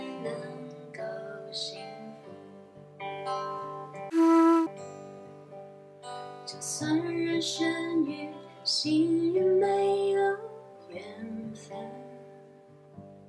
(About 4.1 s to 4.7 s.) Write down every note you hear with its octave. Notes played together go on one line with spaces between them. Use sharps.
E4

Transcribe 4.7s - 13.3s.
就算人生与幸运没有缘分，